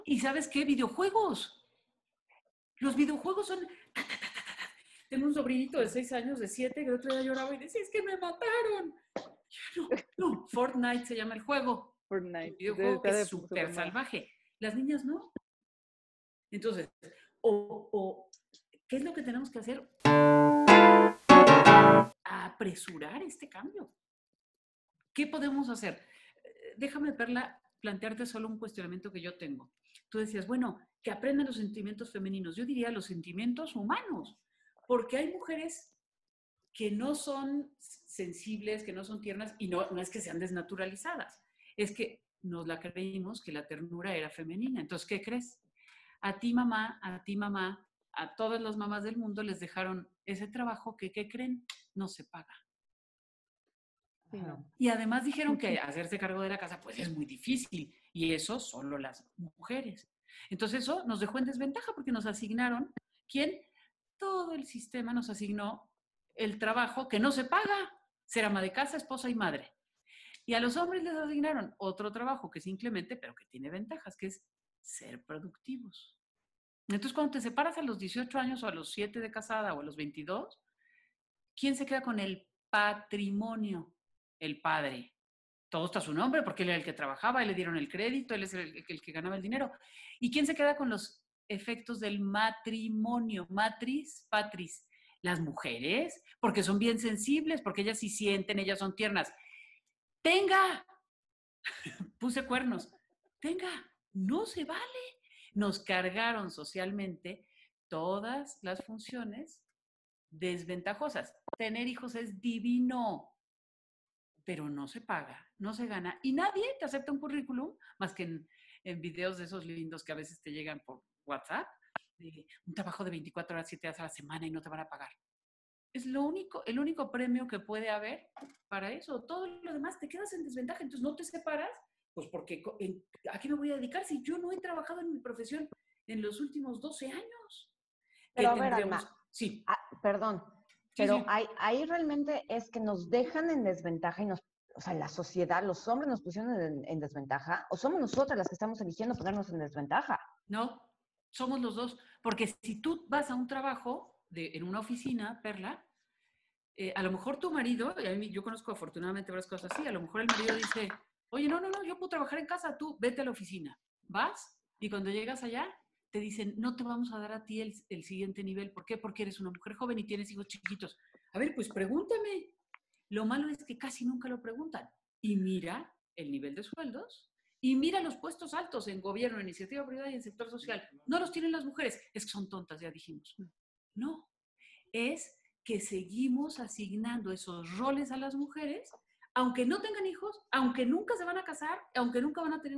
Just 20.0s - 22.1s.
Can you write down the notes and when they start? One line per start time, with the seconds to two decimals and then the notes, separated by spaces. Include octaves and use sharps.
20.05 D3
20.67 G#3 E4 F4 A4 B4 F5
21.29 F#3 C#4 D4 F#4 C#5
21.47 D3 D#3 C#4 A#4
21.65 A2 C#3 E3 G3 A3